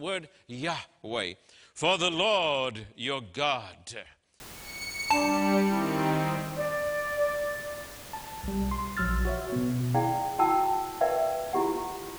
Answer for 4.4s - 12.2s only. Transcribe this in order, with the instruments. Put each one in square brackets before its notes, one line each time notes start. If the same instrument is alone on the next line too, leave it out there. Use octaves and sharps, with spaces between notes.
[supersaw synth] C#7
[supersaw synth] G3 [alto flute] D4 [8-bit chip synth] A5
[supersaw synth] D#3 C4 [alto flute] E4
[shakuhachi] D5
[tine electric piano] A5
B1 G3
C6
A#1 F#3 E6 F6 A6
F#4 C#5 E5
B2 B3
[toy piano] E4 G#4 D5 F5 G5
E4 F#4 F#5 G5 A5 E6
A#4 B4 D5 E5 F5 G5
E4 F4 G4 F#5